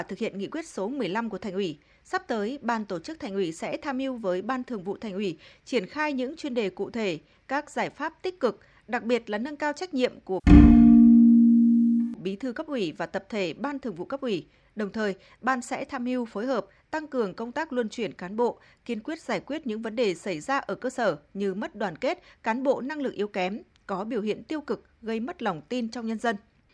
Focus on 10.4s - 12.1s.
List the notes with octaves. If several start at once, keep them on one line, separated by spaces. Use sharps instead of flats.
A#3 D4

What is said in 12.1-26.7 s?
bí thư cấp ủy và tập thể ban thường vụ cấp ủy. Đồng thời, ban sẽ tham mưu phối hợp tăng cường công tác luân chuyển cán bộ, kiên quyết giải quyết những vấn đề xảy ra ở cơ sở như mất đoàn kết, cán bộ năng lực yếu kém, có biểu hiện tiêu cực gây mất lòng tin trong nhân dân.